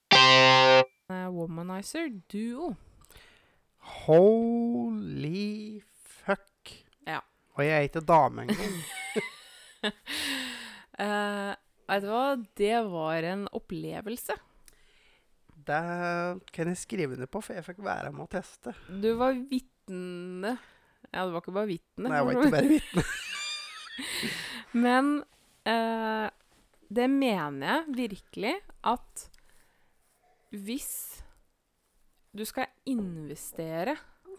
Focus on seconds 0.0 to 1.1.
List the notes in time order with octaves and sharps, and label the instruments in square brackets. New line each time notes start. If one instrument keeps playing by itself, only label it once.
[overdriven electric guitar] G4 C5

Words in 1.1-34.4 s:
uh, Womanizer Duo. Holy fuck. Ja. Og jeg er ikke dame engang. uh, vet du hva? Det var en opplevelse. Det kan jeg skrive under på, for jeg fikk være med å teste. Du var vitne Ja, du var ikke bare vitne. Nei, jeg var ikke bare vitne. Men eh, det mener jeg virkelig at hvis du skal investere